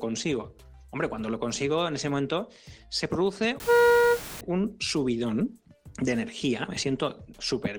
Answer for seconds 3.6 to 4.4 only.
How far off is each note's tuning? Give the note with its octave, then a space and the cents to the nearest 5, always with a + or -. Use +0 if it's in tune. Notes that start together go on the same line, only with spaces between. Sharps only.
A#4 +40